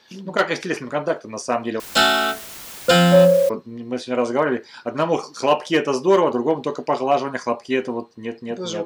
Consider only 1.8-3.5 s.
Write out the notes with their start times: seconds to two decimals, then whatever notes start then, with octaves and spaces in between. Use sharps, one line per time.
1.96 A3 C#4 F#4 A4
2.88 F3 C4 F4 C5
3.12 C#5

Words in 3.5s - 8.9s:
Вот мы сегодня разговаривали. Одному хлопки это здорово, другому только поглаживание хлопки это вот нет, нет, Боже нет.